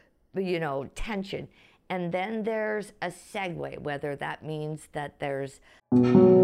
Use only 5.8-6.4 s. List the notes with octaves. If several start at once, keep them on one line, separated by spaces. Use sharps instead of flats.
B2
F#3